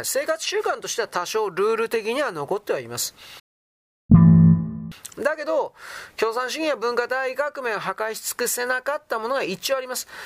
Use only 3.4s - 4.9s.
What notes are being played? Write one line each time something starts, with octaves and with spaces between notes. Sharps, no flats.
G2 E3 A3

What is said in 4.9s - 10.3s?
だけど、共産主義や文化大革命を破壊し尽くせなかったものが一応あります。